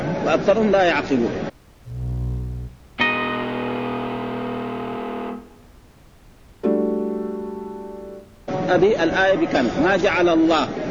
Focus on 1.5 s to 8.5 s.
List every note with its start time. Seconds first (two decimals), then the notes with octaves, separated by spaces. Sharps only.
1.89 B1
3.00 B2 G#3 B3 D#4 D#5
6.63 G3 A3 D4 E4 F#4